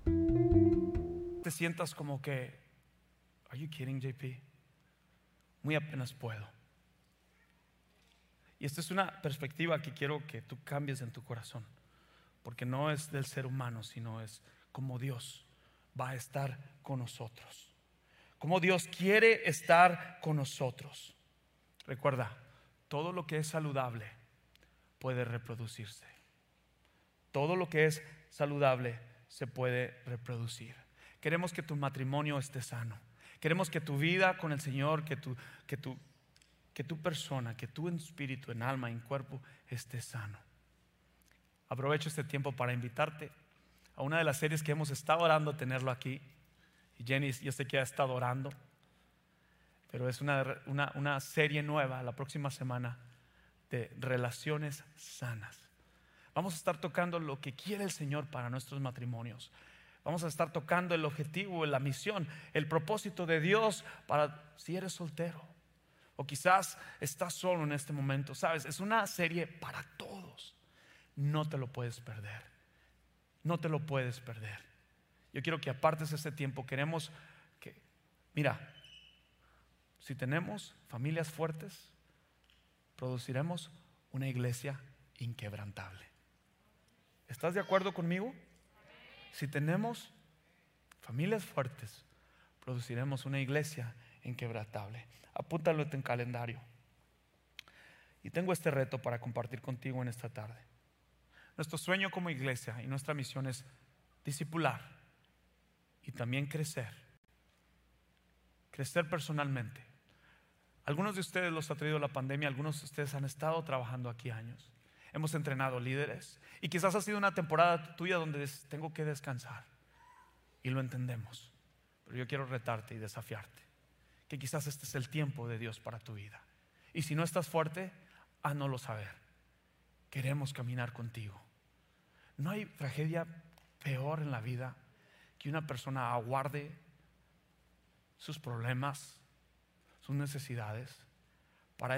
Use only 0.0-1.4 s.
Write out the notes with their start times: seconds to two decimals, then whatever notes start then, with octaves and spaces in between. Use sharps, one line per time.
0.06 F2 E4
0.28 B2
0.35 F4
0.51 G2 E4
0.66 F4
0.72 F#2
0.95 E2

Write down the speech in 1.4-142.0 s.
te sientas como que, ¿Are you kidding, JP? Muy apenas puedo. Y esta es una perspectiva que quiero que tú cambies en tu corazón, porque no es del ser humano, sino es como Dios va a estar con nosotros. Como Dios quiere estar con nosotros. Recuerda, todo lo que es saludable puede reproducirse. Todo lo que es saludable se puede reproducir. Queremos que tu matrimonio esté sano. Queremos que tu vida con el Señor, que tu, que tu, que tu persona, que en espíritu, en alma, en cuerpo esté sano. Aprovecho este tiempo para invitarte a una de las series que hemos estado orando tenerlo aquí. Y Jenny, yo sé que ha estado orando, pero es una, una serie nueva la próxima semana de relaciones sanas. Vamos a estar tocando lo que quiere el Señor para nuestros matrimonios. Vamos a estar tocando el objetivo, la misión, el propósito de Dios para si eres soltero o quizás estás solo en este momento. Sabes, es una serie para todos. No te lo puedes perder. No te lo puedes perder. Yo quiero que apartes este tiempo. Queremos que, mira, si tenemos familias fuertes, produciremos una iglesia inquebrantable. ¿Estás de acuerdo conmigo? Si tenemos familias fuertes, produciremos una iglesia inquebrantable. Apúntalo en calendario. Y tengo este reto para compartir contigo en esta tarde. Nuestro sueño como iglesia y nuestra misión es discipular y también crecer. Crecer personalmente. Algunos de ustedes los ha traído la pandemia, algunos de ustedes han estado trabajando aquí años. Hemos entrenado líderes y quizás ha sido una temporada tuya donde tengo que descansar y lo entendemos. Pero yo quiero retarte y desafiarte que quizás este es el tiempo de Dios para tu vida. Y si no estás fuerte, lo saber. Queremos caminar contigo. No hay tragedia peor en la vida que una persona aguarde sus problemas, sus necesidades. Para